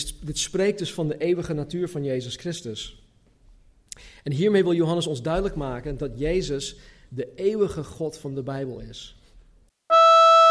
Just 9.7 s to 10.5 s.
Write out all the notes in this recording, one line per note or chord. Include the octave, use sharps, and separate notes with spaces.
E5